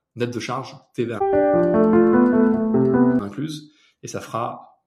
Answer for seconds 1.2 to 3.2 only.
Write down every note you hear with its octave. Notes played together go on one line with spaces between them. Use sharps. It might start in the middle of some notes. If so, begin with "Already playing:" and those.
Already playing: G4
D4
F3
A3
F4
B3
A3
A3
C3
B3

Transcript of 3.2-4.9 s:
incluse, et ça fera